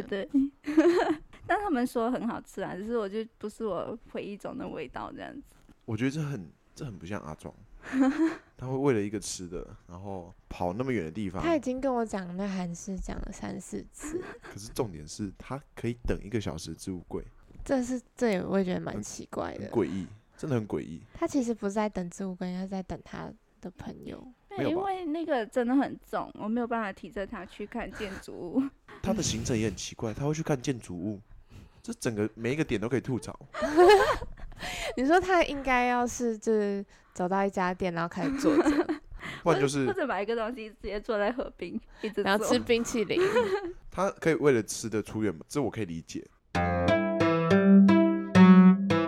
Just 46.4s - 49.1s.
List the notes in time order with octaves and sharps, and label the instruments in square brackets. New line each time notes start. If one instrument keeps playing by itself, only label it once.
[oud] F2
E4
E3
G3
E4
F#3
E3